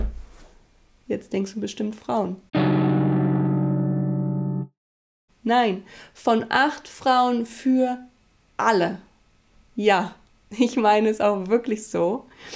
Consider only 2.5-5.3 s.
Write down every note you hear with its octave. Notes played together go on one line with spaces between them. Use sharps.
C#3 F#3 G3 D4 D#4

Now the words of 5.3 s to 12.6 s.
Nein, von acht Frauen für alle. Ja, ich meine es auch wirklich so.